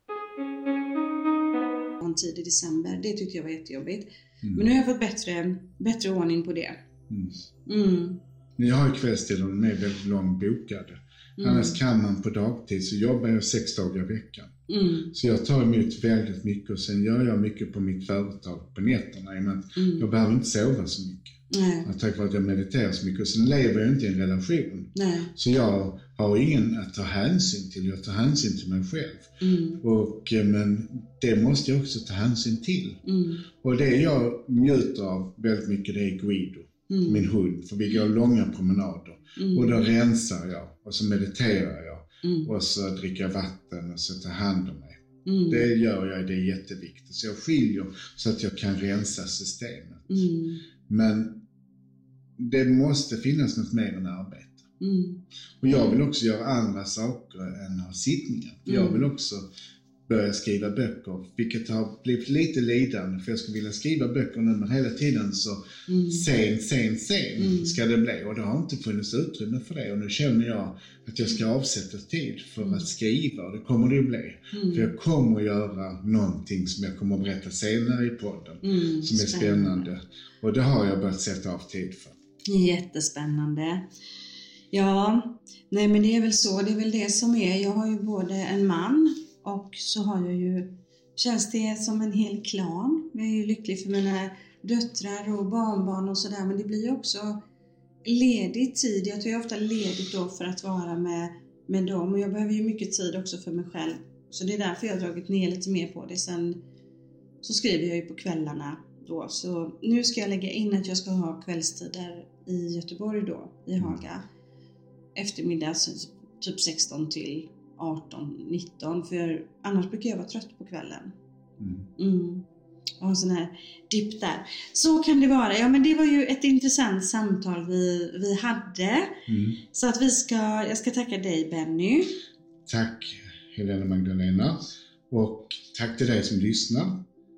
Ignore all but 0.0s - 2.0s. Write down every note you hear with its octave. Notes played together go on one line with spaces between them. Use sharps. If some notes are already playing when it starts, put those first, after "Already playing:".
G#4
C#4
C#4
D#4
D#4
B3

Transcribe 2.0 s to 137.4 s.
har en tid i december. Det tyckte jag var jättejobbigt. Men nu har jag fått bättre, bättre ordning på det. Mm. Mm. Men jag har ju kvällstider, de är väldigt långbokade. Annars kan man på dagtid så jobbar jag sex dagar i veckan. Mm. Så jag tar emot väldigt mycket och sen gör jag mycket på mitt företag på nätterna. i och med att Mm. Jag behöver inte sova så mycket. Nej. Tack vare att jag mediterar så mycket. Och sen lever jag inte i en relation. Nej. Så jag har ingen att ta hänsyn till. Jag tar hänsyn till mig själv. Mm. Och, eh, men det måste jag också ta hänsyn till. Mm. Och det jag njuter av väldigt mycket det är Guido, Mm. min hund. För vi går långa promenader. Och då rensar jag och så mediterar jag. Mm. Och så dricker jag vatten och så tar hand om mig. Mm. Det gör jag, det är jätteviktigt. Så jag skiljer så att jag kan rensa systemet. Mm. Men det måste finnas något mer än arbete. Mm. Och jag vill också göra andra saker än ha sittningar. För Jag Mm. vill också börja skriva böcker, vilket har blivit lite lidande för jag skulle vilja skriva böcker nu men hela tiden så Mm. sen, sen, sen Mm. ska det bli och det har inte funnits utrymme för det och nu känner jag att jag ska avsätta tid för att skriva och det kommer det att bli. Mm. För jag kommer att göra någonting som jag kommer att berätta senare i podden Mm. som är spännande. Och det har jag börjat sätta av tid för. Jättespännande. Ja, nej men det är väl så. Det är väl det som är. Jag har ju både en man och så har jag ju, känns det som en hel klan. Jag är ju lycklig för mina döttrar och barnbarn och sådär men det blir ju också ledig tid. Jag tar ju ofta ledigt då för att vara med, med dem och jag behöver ju mycket tid också för mig själv. Så det är därför jag har dragit ner lite mer på det. Sen så skriver jag ju på kvällarna då. Så nu ska jag lägga in att jag ska ha kvällstider i Göteborg då, i Haga. Eftermiddag typ 16 till 18, 19. För annars brukar jag vara trött på kvällen. Mm. Mm. Och ha en sån här dipp där. Så kan det vara. Ja men det var ju ett intressant samtal vi, vi hade. Mm. Så att vi ska, jag ska tacka dig Benny. Tack Helena Magdalena. Och tack till dig som lyssnar.